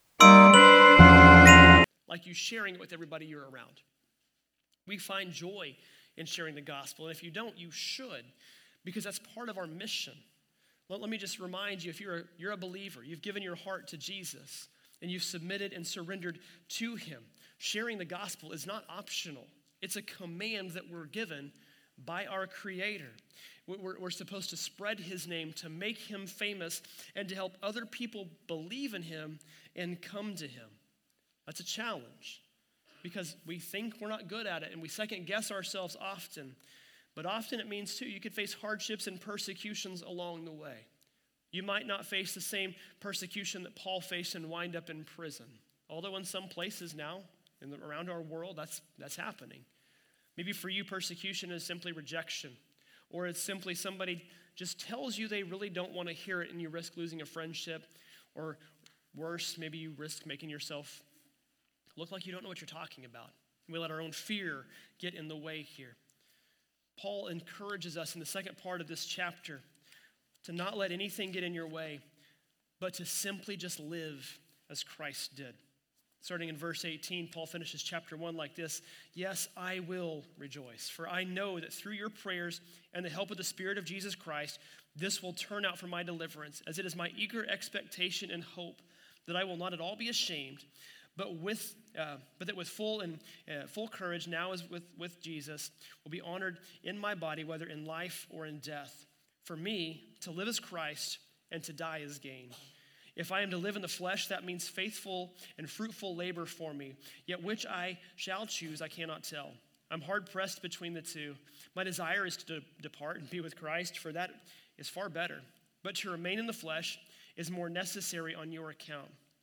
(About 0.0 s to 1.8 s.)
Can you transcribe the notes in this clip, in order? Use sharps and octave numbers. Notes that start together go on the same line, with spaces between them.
G3 A#3 D#4 D5 C6 D6 E6 D7
D4 B4 C5 F#7
E2 F3 C#4 F4 F#5
A#6 D#7 F7